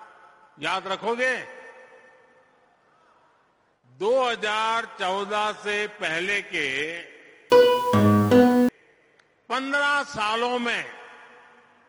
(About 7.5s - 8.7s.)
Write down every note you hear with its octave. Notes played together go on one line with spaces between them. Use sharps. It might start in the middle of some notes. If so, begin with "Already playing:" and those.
B4
G#2
B3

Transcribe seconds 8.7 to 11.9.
15 सालों में